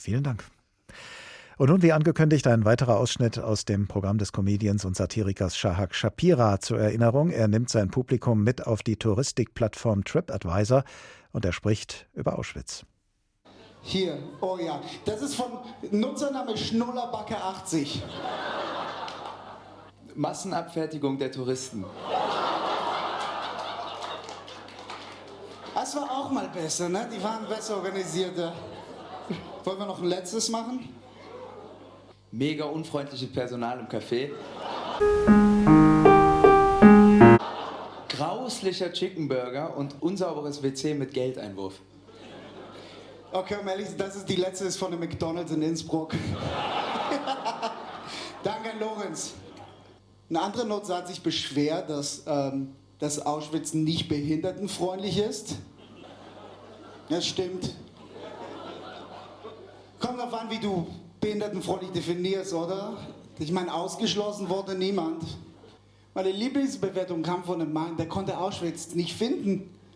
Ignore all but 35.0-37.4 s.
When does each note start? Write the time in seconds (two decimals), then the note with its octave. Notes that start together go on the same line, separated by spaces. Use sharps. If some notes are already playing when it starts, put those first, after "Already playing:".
Already playing: G#4
35.27 G#3
35.67 D#3
36.05 G4
36.44 G4
36.82 G#3
37.21 A#2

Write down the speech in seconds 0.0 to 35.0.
Vielen Dank. Und nun, wie angekündigt, ein weiterer Ausschnitt aus dem Programm des Comedians und Satirikers Shahak Shapira zur Erinnerung. Er nimmt sein Publikum mit auf die Touristikplattform TripAdvisor und er spricht über Auschwitz. Hier, oh ja, das ist von Nutzername Schnullerbacke80. Massenabfertigung der Touristen. Das war auch mal besser, ne? Die waren besser organisiert. Wollen wir noch ein letztes machen? Mega unfreundliches Personal im Café.